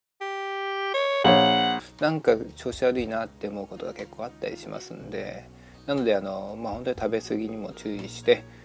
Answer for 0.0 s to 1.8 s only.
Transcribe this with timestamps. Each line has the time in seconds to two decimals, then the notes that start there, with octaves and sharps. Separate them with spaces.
0.21 G4
0.94 C#5
1.24 A#1 C#5 F#5